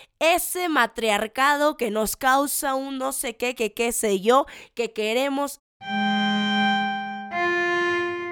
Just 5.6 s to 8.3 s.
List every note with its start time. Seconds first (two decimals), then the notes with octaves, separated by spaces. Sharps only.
5.85 G#3 G5
7.33 F4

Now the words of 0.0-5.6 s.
ese matriarcado que nos causa un no sé qué, que qué sé yo, que queremos